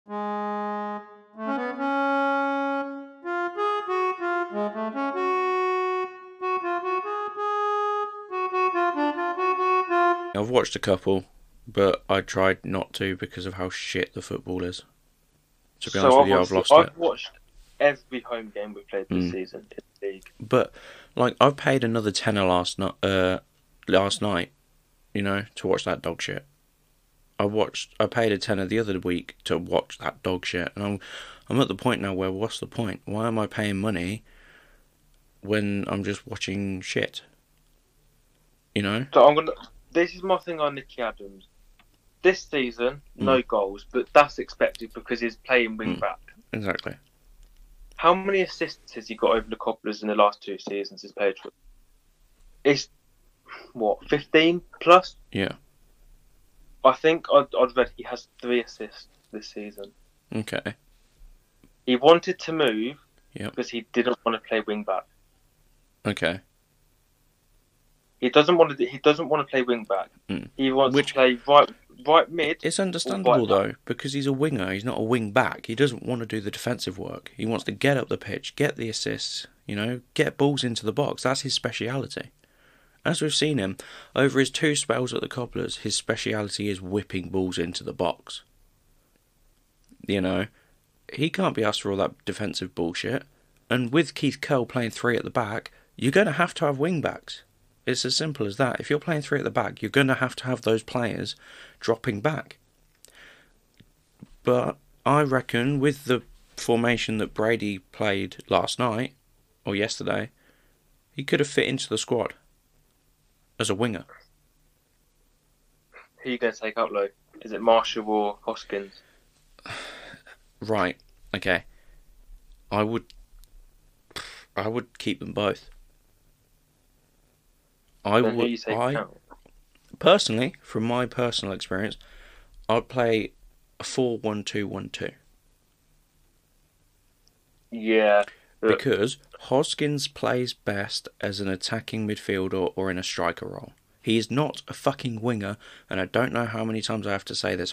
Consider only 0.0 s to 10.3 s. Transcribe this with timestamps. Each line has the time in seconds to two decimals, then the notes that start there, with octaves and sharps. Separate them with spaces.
0.08 G#3
1.36 A3
1.47 C#4
1.56 B3
1.78 C#4
3.25 F4
3.57 G#4
3.88 F#4
4.20 F4
4.52 G#3
4.73 A3
4.95 C#4
5.15 F#4
6.42 F#4
6.63 F4
6.83 F#4
7.05 G#4
7.37 G#4
8.31 F#4
8.52 F#4
8.74 F4
8.95 D4
9.17 F4
9.37 F#4
9.58 F#4
9.90 F4